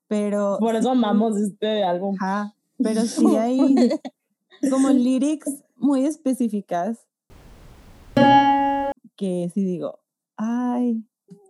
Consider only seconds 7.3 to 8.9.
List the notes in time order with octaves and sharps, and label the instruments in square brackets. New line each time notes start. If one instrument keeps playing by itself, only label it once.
[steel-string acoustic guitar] C#4